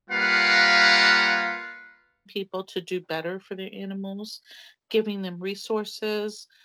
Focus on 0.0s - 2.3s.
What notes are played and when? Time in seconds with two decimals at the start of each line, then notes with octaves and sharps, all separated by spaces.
0.10 G3 A#3 F4 B4 F5 F#5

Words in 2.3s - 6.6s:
people to do better for their animals, giving them resources,